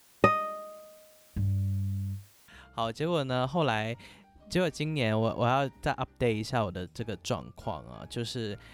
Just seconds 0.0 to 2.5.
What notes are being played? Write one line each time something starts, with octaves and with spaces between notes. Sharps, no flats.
D#5
G2 G3